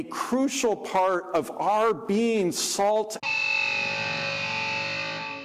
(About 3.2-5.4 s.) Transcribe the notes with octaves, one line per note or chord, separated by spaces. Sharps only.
C#4 A4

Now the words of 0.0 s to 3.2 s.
crucial part of our being salt